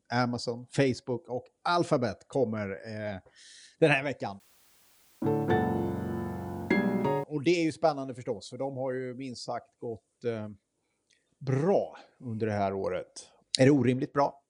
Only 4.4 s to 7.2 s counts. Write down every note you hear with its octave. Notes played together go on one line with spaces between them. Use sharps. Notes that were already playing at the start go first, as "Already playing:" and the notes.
A2 D3 A4
F#1 C#2 A#2 A4 F#5 A6
B1 B2 G3 G#3 G#6 C7
D3 G#4 C#5 A#5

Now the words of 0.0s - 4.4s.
Amazon, Facebook och Alphabet kommer den här veckan.